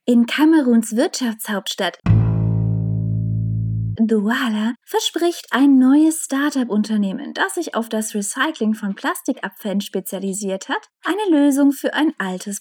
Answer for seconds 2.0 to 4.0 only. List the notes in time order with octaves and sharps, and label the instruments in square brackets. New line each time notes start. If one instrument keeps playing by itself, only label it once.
[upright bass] A1 A2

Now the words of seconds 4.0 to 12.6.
Douala verspricht ein neues Startup-Unternehmen, das sich auf das Recycling von Plastikabfällen spezialisiert hat, eine Lösung für ein altes